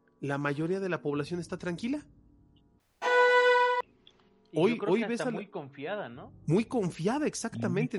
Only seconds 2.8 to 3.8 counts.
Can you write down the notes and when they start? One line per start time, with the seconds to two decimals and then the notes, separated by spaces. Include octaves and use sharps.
3.02 B4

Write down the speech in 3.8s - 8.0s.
Hoy, hoy ves a muy confiada, ¿no? Muy confiada, exactamente.